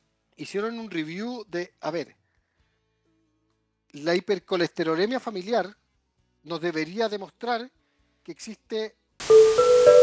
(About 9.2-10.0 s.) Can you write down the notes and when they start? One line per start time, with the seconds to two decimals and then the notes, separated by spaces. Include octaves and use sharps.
9.30 A4
9.58 B4
9.86 B4 D5